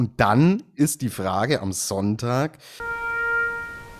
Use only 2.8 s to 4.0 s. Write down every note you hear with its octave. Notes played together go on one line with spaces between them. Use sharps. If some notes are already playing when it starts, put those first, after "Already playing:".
Already playing: A#4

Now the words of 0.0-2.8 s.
Und dann ist die Frage am Sonntag,